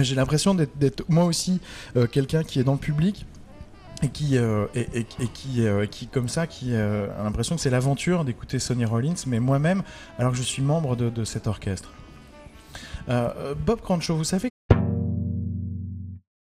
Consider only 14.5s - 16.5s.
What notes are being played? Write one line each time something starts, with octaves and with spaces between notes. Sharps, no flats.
F#2 A#2 E3 G3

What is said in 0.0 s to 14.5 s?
j'ai l'impression d'être- moi aussi euh, quelqu'un qui est dans le public et qui, euh, et, et- et qui, euh, qui comme ça, qui euh, a l'impression que c'est l'aventure d'écouter Sonny Rollins, mais moi-même, alors que je suis membre de, de cet orchestre. Euh, euh, Bob Crancho, vous savez